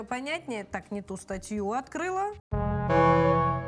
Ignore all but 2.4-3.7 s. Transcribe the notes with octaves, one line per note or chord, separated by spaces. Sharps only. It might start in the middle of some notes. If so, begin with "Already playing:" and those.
F1 G#3
E3 C#5
C#5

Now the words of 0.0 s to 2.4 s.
понятнее. Так, не ту статью открыла,